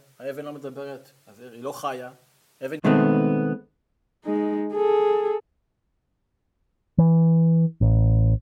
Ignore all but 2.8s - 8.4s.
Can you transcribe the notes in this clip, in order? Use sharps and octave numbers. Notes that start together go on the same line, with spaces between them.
B2 D#3 G#3 A3 B3 C4
G#3 D#4
G#4 A4
E3
A1